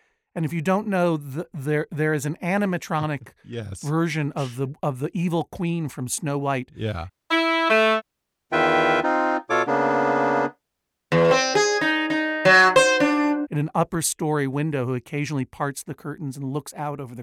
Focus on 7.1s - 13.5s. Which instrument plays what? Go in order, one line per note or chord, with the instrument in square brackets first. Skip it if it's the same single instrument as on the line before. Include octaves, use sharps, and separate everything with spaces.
[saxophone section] E4
A3
[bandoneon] E2 D#3 F4 B4 E5 G5
C4 D#4 F4
B2 F4 A4 C#5 D6
C#3 A#3 B3 D4
[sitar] E2
C4
G#4
D#4
D#4
F#3
C5
D4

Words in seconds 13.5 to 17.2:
in an upper story window who occasionally parts the curtains and looks out over the